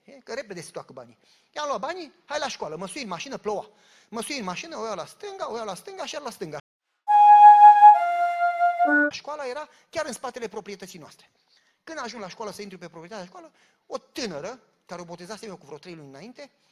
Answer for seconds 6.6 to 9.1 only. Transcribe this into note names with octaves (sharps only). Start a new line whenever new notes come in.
G#5
F5
D4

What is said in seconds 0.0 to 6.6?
că repede se toacă banii. I-am luat banii, hai la școală, mă sui în mașină, ploua. Mă sui în mașină, o iau la stânga, o iau la stânga și la stânga.